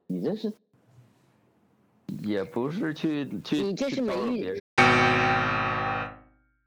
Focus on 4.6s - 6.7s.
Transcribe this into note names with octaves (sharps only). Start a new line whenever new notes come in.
G#1 B2 G5 C#7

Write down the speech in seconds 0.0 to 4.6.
你这是。也不是去去，你这是没遇，